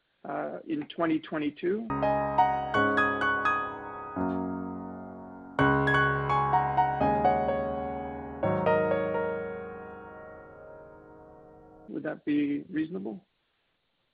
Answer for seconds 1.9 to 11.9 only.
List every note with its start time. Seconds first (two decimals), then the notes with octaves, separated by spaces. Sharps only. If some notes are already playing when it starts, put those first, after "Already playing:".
Already playing: C#2 C#3 G#3 C#4 A#5 D#6
2.02 D#5 G#5
2.38 F#5 A#5
2.74 G#2 G#3 C#4 C#6 F#6
2.97 D#6 G#6
3.21 C#6 F#6
3.45 D#6 G#6
4.16 F#2 F#3 A#3
5.59 C#2 C#3 G#3 C#4 C#6 F#6
5.87 G#6
5.94 C#6 F#6
6.30 G#5 C#6
6.53 F#5 A#5
6.77 F#5 A#5
7.01 D#2 C#3 G#3 C#4 D#5 G#5
7.25 C#5 F#5
7.48 C#5
8.43 G#2 D#3 F#3 C#5
8.66 A#4 D#5
8.91 C#5
9.14 A#4